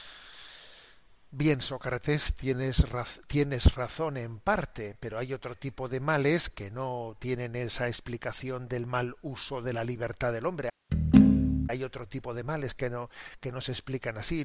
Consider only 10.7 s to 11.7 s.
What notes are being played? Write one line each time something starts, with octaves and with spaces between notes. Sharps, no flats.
D#1
D1 E2 G#3 C4